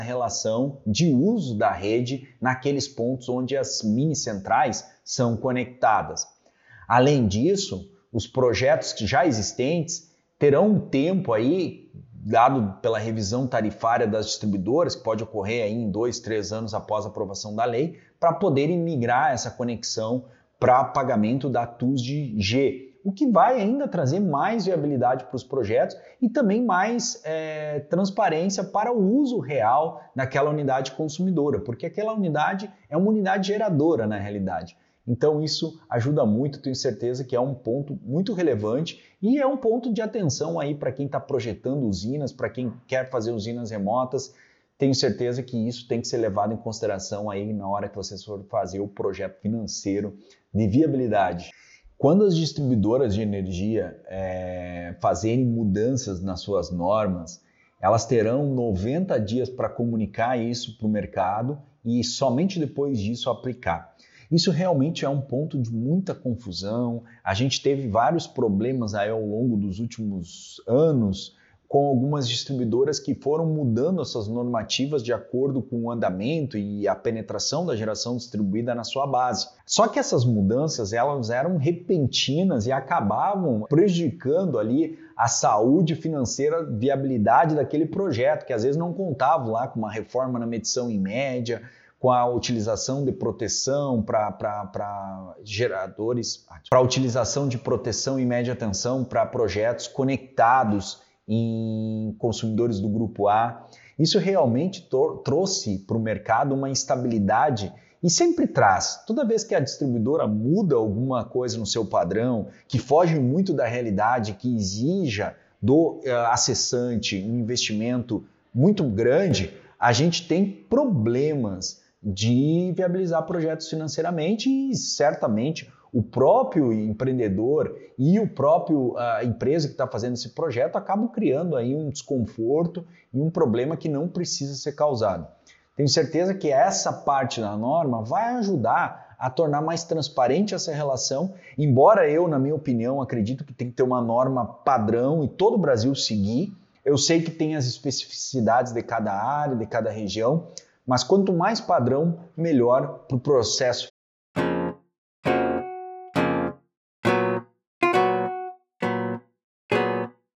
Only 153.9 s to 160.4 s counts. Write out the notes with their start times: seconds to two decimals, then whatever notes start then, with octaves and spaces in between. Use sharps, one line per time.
154.36 F2 C#3 F3 A#3
155.26 F2 C#3 F3 A#3 F#4
156.16 F2 C#3 F3 A#3
157.05 A#2 F#3 B3
157.83 F4
157.93 A#2 F#3 B3 F#4
158.82 A#2 F#3 B3
159.72 A#2 F#3 B3 G#4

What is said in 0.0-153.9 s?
relação de uso da rede naqueles pontos onde as mini centrais são conectadas. Além disso, os projetos já existentes terão um tempo aí dado pela revisão tarifária das distribuidoras, que pode ocorrer aí em dois, três anos após a aprovação da lei, para poderem migrar essa conexão para pagamento da TUS de G, o que vai ainda trazer mais viabilidade para os projetos e também mais é, transparência para o uso real daquela unidade consumidora, porque aquela unidade é uma unidade geradora na realidade. Então isso ajuda muito, tenho certeza que é um ponto muito relevante e é um ponto de atenção aí para quem está projetando usinas, para quem quer fazer usinas remotas. Tenho certeza que isso tem que ser levado em consideração aí na hora que vocês for fazer o projeto financeiro de viabilidade. Quando as distribuidoras de energia é, fazerem mudanças nas suas normas, elas terão 90 dias para comunicar isso para o mercado e somente depois disso aplicar. Isso realmente é um ponto de muita confusão. A gente teve vários problemas aí ao longo dos últimos anos com algumas distribuidoras que foram mudando essas normativas de acordo com o andamento e a penetração da geração distribuída na sua base. Só que essas mudanças elas eram repentinas e acabavam prejudicando ali a saúde financeira, viabilidade daquele projeto, que às vezes não contava lá com uma reforma na medição em média, com a utilização de proteção para geradores, para utilização de proteção e média tensão para projetos conectados em consumidores do grupo A. Isso realmente trouxe para o mercado uma instabilidade e sempre traz. Toda vez que a distribuidora muda alguma coisa no seu padrão, que foge muito da realidade, que exija do uh, acessante um investimento muito grande, a gente tem problemas de viabilizar projetos financeiramente e certamente o próprio empreendedor e o próprio a empresa que está fazendo esse projeto acabam criando aí um desconforto e um problema que não precisa ser causado. Tenho certeza que essa parte da norma vai ajudar a tornar mais transparente essa relação, embora eu, na minha opinião, acredito que tem que ter uma norma padrão e todo o Brasil seguir. Eu sei que tem as especificidades de cada área, de cada região, mas quanto mais padrão, melhor para o processo